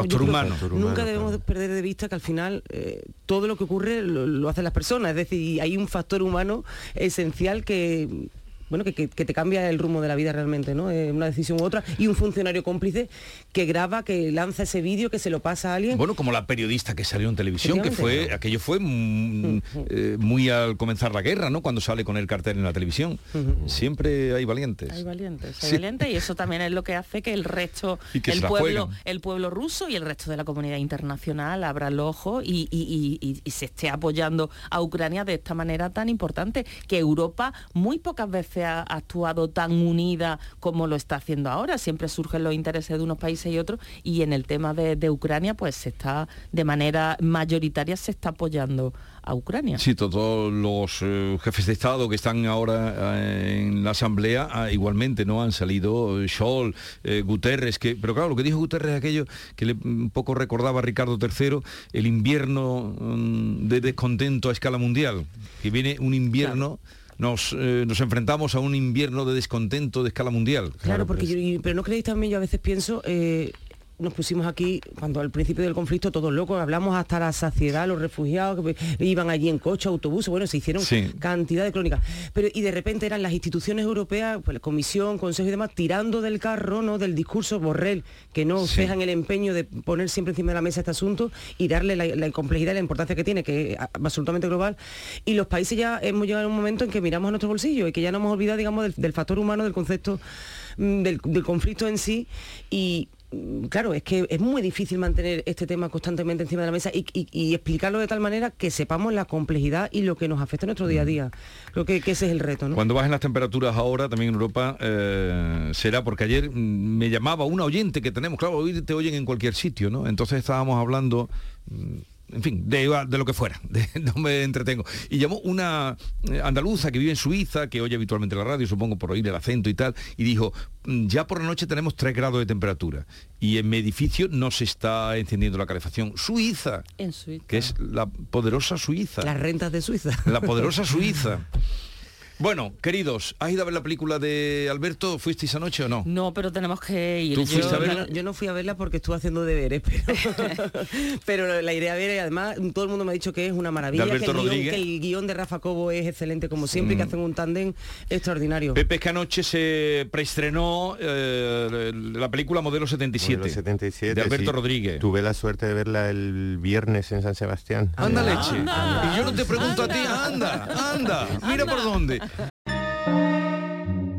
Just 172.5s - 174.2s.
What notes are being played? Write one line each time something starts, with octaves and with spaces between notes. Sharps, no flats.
C2 D#4 A6
F3 D4
F#2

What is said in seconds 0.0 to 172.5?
Factor humano. nunca debemos perder de vista que al final eh, todo lo que ocurre lo, lo hacen las personas. Es decir, hay un factor humano esencial que bueno, que, te cambia el rumbo de la vida realmente, ¿no? una decisión u otra. Y un funcionario cómplice que graba, que lanza ese vídeo, que se lo pasa a alguien. Bueno, como la periodista que salió en televisión, que fue, aquello fue mm, eh, muy al comenzar la guerra, ¿no? Cuando sale con el cartel en la televisión. Siempre hay valientes. Hay valientes, hay valientes y eso también es lo que hace que el resto, el pueblo, el pueblo ruso y el resto de la comunidad internacional abra el ojo y, y se esté apoyando a Ucrania de esta manera tan importante, que Europa muy pocas veces ha actuado tan unida como lo está haciendo ahora. Siempre surgen los intereses de unos países y otros y en el tema de, Ucrania pues se está de manera mayoritaria se está apoyando a Ucrania. Sí, todos los eh, jefes de Estado que están ahora eh, en la Asamblea ah, igualmente no han salido eh, Scholl, Guterres, que, pero claro, lo que dijo Guterres es aquello que le, un poco recordaba a Ricardo III, el invierno mm, de descontento a escala mundial, que viene un invierno nos, eh, nos enfrentamos a un invierno de descontento de escala mundial. Claro, porque yo, pero no creéis también, yo a veces pienso, eh, nos pusimos aquí, cuando al principio del conflicto, todos locos, hablamos hasta la saciedad, los refugiados que iban allí en coche, autobuses, bueno, se hicieron cantidad de crónicas. Pero, y de repente eran las instituciones europeas, pues la Comisión, Consejo y demás, tirando del carro, ¿no? Del discurso Borrell, que no dejan el empeño de poner siempre encima de la mesa este asunto y darle la, complejidad y la importancia que tiene, que es absolutamente global. Y los países ya hemos llegado a un momento en que miramos a nuestro bolsillo y que ya no hemos olvidado, digamos, del, factor humano, del concepto mm, del, del conflicto en sí y claro, es que es muy difícil mantener este tema constantemente encima de la mesa y, explicarlo de tal manera que sepamos la complejidad y lo que nos afecta en nuestro día a día. Creo que, ese es el reto. ¿no? Cuando bajen las temperaturas ahora, también en Europa, eh, será porque ayer mm, me llamaba un oyente que tenemos, claro, hoy te oyen en cualquier sitio, ¿no? Entonces estábamos hablando mm, en fin, de, lo que fuera, no me entretengo. Y llamó una eh, andaluza que vive en Suiza, que oye habitualmente la radio, supongo por oír el acento y tal, y dijo, mm, ya por la noche tenemos 3 grados de temperatura y en mi edificio no se está encendiendo la calefacción. Suiza, en Suiza. que es la poderosa Suiza. Las rentas de Suiza. La poderosa Suiza. Bueno, queridos, ¿has ido a ver la película de Alberto? ¿Fuisteis anoche o no? No, pero tenemos que ir. ¿Tú fuiste yo, a verla? Yo, no fui a verla porque estuve haciendo deberes, pero, pero la idea a ver, además, todo el mundo me ha dicho que es una maravilla, que el, guion, de Rafa Cobo es excelente como siempre y que mm. hacen un tándem extraordinario. Pepe, es que anoche se preestrenó eh, la película Modelo 77, 77 de Alberto Rodríguez. Tuve la suerte de verla el viernes en San Sebastián. Anda, leche. Y yo no te pregunto a ti, anda, anda, mira por dónde.